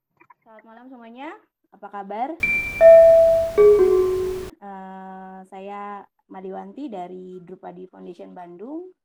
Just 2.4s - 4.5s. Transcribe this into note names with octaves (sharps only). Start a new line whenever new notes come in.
D7
E5
G#4
F#4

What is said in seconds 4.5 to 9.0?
Uh, saya Madiwanti dari Drupadi Foundation Bandung.